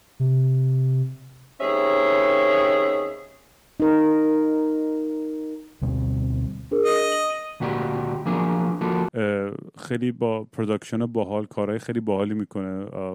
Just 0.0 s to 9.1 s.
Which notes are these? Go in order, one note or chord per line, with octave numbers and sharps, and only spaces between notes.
C3
D#2 C4 C#4 G#4 E5
D#4 A#4
D2 B2 G3 C4
D4 G#4 A#4
D#5
F#7
D#7
D2 A#2 F#4 G4 A4 D5
F3 F#3 A#3 B3 D4 G#4
F3 A#3 F#4 A4